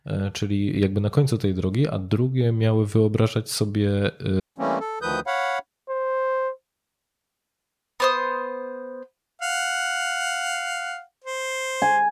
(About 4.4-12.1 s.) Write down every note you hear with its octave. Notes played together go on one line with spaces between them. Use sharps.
E3 G3 A3 A#3 C4 C#4
A4
D2 D#3 F3 B4 D#6 G6
C#5 F5 F#5 B5
C5
B3 C5 D#6
F5 F#5
C5
G#5